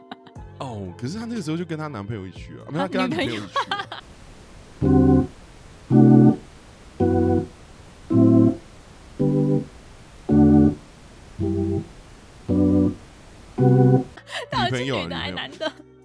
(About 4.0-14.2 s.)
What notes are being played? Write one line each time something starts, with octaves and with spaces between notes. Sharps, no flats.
E2 D3 G3 C4 F#4
C3 E3 A3 D4 F#4
F#2 E3 B3 F#4
A2 F#3 C4 E4
D3 G3 B3
E2 D3 A3 D4 F#4
F#2 E3 G3
F#2 F#3 B3 D4
C3 G3 B3 F#4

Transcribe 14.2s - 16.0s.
女朋友女的还男的，